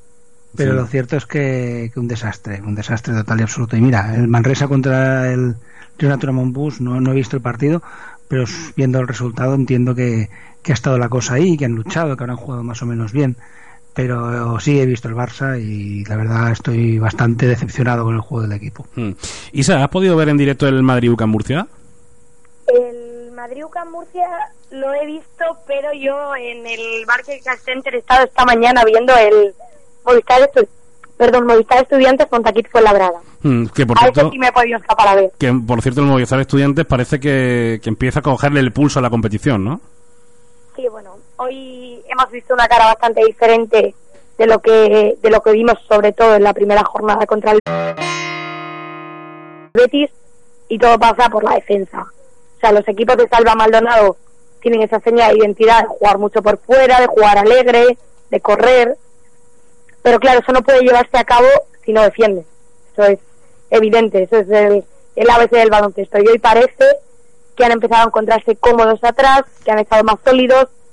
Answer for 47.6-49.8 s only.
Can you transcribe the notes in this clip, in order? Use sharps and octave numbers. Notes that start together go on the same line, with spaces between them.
E2
D#3 F4